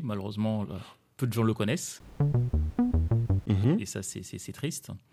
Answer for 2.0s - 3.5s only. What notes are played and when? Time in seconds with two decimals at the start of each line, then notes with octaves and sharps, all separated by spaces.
2.20 D3
2.34 B2
2.53 D#2
2.79 B3
2.93 E2
3.11 A#2
3.30 G2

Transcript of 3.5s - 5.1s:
Mhm. Et ça, c'est, triste.